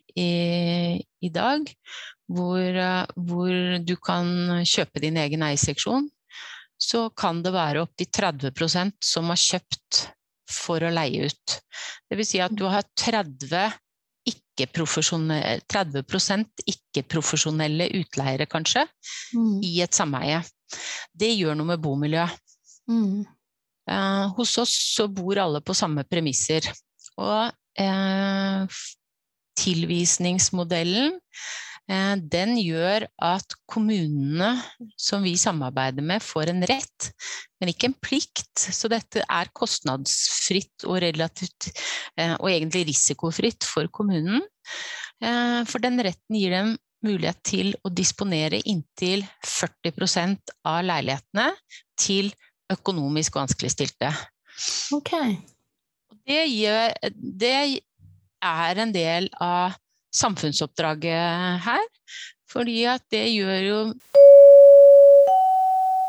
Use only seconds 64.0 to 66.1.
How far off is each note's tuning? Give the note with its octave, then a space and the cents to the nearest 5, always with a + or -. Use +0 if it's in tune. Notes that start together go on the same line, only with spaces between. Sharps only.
C#5 +25
F#5 +35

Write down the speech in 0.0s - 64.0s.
i, i dag, hvor, eh, hvor, du kan kjøpe din egen eierseksjon, så kan det være opptil 30% som har kjøpt for å leie ut. Vil si at du har 30 30 ikke-profesjonelle utleiere, kanskje, mm. i et sameie. Det gjør noe med bomiljøet. Mm. Eh, hos oss så bor alle på samme premisser. Og eh, tilvisningsmodellen den gjør at kommunene som vi samarbeider med, får en rett, men ikke en plikt. Så dette er kostnadsfritt og relativt, eh, og egentlig risikofritt for kommunen. Eh, for den retten gir dem mulighet til å disponere inntil 40% av leilighetene til økonomisk vanskeligstilte. Okay. Det, gjør, det er en del av samfunnsoppdraget her. Fordi at det gjør, jo,